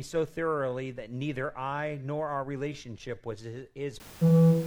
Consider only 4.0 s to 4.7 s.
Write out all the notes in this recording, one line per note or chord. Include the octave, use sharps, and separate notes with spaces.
E3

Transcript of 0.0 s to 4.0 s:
so thoroughly that neither I nor our relationship was his-